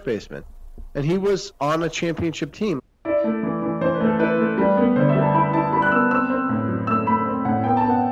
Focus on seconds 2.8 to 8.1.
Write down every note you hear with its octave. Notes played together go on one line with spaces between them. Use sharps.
E4 D5
A3
E3
E3
E3 C5
B4
A3
A4
E4 B4
A3
G3
B3
D3 C5
E5
G3
A5
E4 B5
E4 A5
G3 B5
F#6
B3 E6
C4 E6
C4
A2
F#3
A3 E6
A3 B5
C4
A2 F#5
B3 G5
A5
B3
F#5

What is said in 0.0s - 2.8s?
baseman and he was on a championship team.